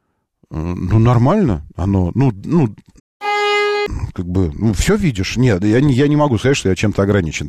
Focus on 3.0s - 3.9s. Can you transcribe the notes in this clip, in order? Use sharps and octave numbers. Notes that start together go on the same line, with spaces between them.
G#4